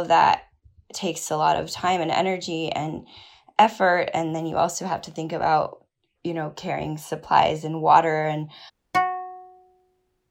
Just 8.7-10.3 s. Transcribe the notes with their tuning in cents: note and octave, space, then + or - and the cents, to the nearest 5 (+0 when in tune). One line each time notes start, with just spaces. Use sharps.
F#4 -10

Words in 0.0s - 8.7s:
of that takes a lot of time and energy and effort. And then you also have to think about you know carrying supplies and water and